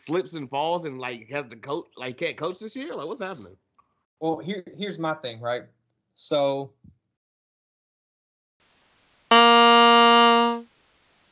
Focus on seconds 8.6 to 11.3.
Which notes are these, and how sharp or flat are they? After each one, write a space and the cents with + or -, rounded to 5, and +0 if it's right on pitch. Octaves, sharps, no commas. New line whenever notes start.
A#3 +10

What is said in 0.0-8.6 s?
slips and falls and like has to coach, like can't coach this year? Like, what's happening? Well, here here's my thing, right? So